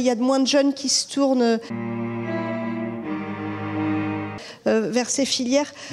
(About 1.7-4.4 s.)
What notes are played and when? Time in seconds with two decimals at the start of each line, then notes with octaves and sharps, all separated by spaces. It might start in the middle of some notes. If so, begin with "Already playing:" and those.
Already playing: A#2 G3
2.24 E4
3.01 G#2 D#3 G3
3.79 D#4